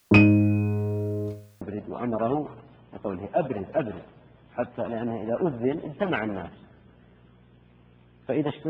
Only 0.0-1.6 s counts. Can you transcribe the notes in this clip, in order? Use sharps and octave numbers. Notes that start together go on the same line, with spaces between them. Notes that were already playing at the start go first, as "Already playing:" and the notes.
G#2 D#7